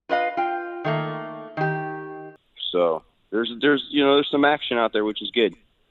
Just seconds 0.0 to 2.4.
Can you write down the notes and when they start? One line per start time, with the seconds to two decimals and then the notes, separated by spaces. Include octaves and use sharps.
0.09 F4 B4 D#5 F5
0.37 F4 G5
0.84 D#3 A3 A#3
1.57 D#3 G4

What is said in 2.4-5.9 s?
So there's there's you know there's some action out there, which is good.